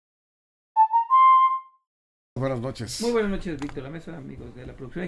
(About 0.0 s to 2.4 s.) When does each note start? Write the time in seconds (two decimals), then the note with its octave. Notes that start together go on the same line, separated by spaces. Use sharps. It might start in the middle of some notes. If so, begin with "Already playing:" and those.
0.76 A5
0.93 A#5
1.10 C6